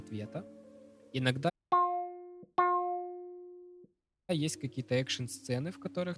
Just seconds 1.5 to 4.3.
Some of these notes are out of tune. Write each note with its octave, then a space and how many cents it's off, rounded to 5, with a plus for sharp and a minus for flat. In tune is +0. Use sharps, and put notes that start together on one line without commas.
F4 +30
F4 +35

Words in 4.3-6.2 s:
есть какие-то экшн-сцены, в которых